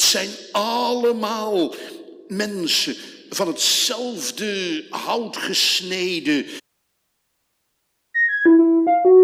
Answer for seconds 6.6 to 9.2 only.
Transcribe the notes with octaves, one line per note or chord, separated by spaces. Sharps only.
A#6
G#6
E4
E4
F5
F#4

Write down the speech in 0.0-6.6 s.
zijn allemaal mensen van hetzelfde hout gesneden.